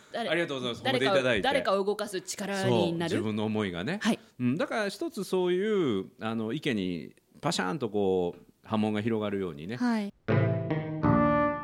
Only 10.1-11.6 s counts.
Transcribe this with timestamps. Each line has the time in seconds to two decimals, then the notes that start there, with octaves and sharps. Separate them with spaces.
10.28 A2 C3 E3
10.70 D#3
11.03 A#1 D#2 D4